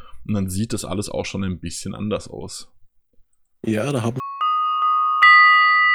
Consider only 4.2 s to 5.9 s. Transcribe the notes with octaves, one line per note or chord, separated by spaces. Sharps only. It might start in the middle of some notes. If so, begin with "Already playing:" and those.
Already playing: C#6
D#6
D#6
D#6 B6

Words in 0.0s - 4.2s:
Und dann sieht das alles auch schon ein bisschen anders aus. Ja, da haben